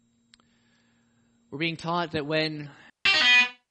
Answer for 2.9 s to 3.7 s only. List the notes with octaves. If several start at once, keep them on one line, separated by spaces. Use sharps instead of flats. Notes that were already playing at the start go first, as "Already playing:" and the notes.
G4
D#4
B3